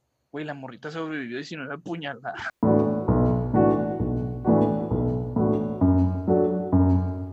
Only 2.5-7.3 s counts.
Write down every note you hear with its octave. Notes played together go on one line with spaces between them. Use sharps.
A2 E3 D4 F#4
B1
A2 E3 D4 F#4
B1
A2 E3 D4 F#4
B1
A2 E3 D4 F#4
F#2
F#3 D4 F#4 A4
F#2